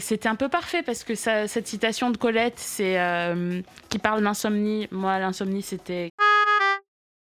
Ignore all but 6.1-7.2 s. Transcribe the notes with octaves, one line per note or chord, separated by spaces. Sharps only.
G#4
G#4
G4